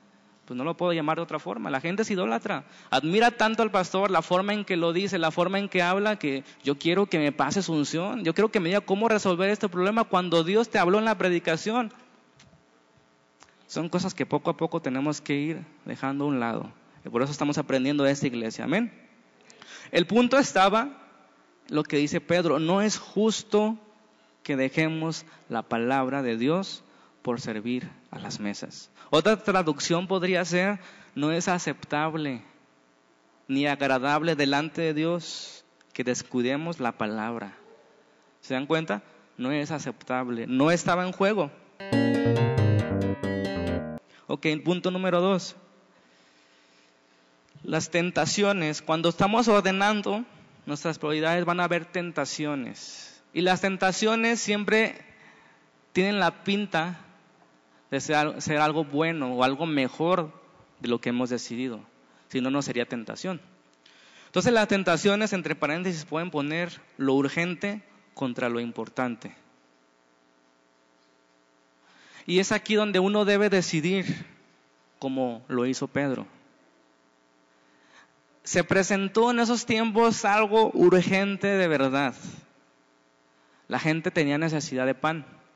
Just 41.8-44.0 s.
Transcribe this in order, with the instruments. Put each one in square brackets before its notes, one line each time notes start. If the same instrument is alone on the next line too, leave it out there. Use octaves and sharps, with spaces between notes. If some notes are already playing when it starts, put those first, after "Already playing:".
Already playing: [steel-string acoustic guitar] G3
[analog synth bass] A#2 [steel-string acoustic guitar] C#4
[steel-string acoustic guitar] A#3
[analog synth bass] A#2
[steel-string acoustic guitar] C3
[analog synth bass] G#2 [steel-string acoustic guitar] G3
[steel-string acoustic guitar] D#2
[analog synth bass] G2
[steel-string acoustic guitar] C#3
[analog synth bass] G2 [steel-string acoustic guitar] C#4
[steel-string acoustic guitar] G3
[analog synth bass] F2
[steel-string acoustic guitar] D#2